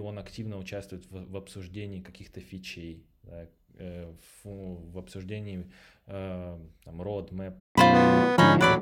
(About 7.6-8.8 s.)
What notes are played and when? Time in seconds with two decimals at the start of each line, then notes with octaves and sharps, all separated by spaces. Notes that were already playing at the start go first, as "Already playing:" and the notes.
7.77 F#2 B2 F4 C5 B5
7.93 B3
8.38 G#2 D3 F3 C#4 D#4 B5
8.61 D#1 A1 F#3 B4 D5 B5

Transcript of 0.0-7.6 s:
он активно участвует в, в обсуждении каких-то фичей, да, э, в, в обсуждении э, там, roadmap